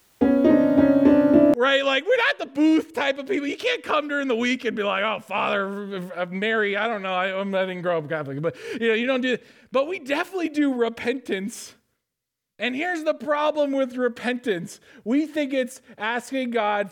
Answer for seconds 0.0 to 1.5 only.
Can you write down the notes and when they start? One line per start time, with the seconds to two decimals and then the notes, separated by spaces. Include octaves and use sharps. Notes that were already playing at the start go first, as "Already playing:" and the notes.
0.21 B3 C#4
0.44 D#4
0.49 C4 D4
0.77 C#4 D#4
1.05 C4 D4
1.33 D4 E4